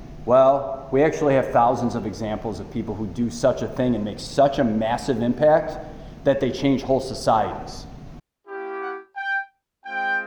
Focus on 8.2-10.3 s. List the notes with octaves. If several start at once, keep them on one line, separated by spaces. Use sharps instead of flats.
A#3 C#4 E4 G4
F#5
G5
G#3 C4 F4 G5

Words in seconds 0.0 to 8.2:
well, we actually have thousands of examples of people who do such a thing and make such a massive impact that they change whole societies.